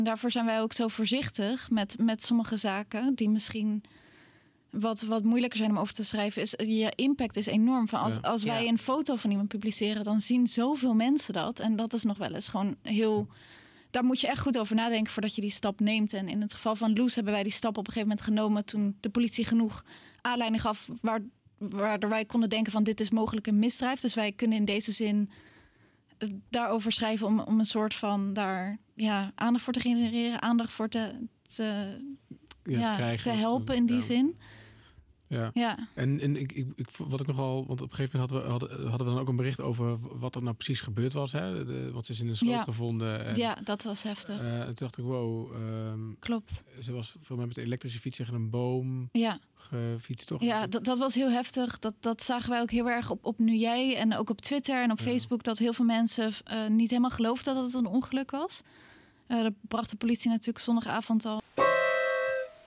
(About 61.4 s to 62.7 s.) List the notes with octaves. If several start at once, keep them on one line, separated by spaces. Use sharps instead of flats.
C5 C#5 D#5 E5 C6 C#6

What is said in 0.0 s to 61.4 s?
En daarvoor zijn wij ook zo voorzichtig met, met sommige zaken die misschien wat, wat moeilijker zijn om over te schrijven. Is, je impact is enorm. Van als, Ja. als wij Ja. een foto van iemand publiceren, dan zien zoveel mensen dat. En dat is nog wel eens gewoon heel. Daar moet je echt goed over nadenken voordat je die stap neemt. En in het geval van Loes hebben wij die stap op een gegeven moment genomen toen de politie genoeg aanleiding gaf waar, waardoor wij konden denken van dit is mogelijk een misdrijf. Dus wij kunnen in deze zin eh, daarover schrijven om, om een soort van daar ja, aandacht voor te genereren, aandacht voor te, te, ja, te helpen in die zin. Ja. Ja, En, en ik, ik, ik, wat ik nogal, want op een gegeven moment hadden we, hadden, hadden we dan ook een bericht over wat er nou precies gebeurd was. Hè? De, want ze is in een sloot Ja. gevonden. En, ja, dat was heftig. eh, toen dacht ik, wow, ehm, Klopt. ze was voor mij met een elektrische fiets tegen een boom Ja, gefietst, toch? ja dat, dat was heel heftig. Dat, dat zagen wij ook heel erg op, op Nu Jij en ook op Twitter en op Ja. Facebook. Dat heel veel mensen eh, niet helemaal geloofden dat het een ongeluk was. Dat bracht de politie natuurlijk zondagavond al.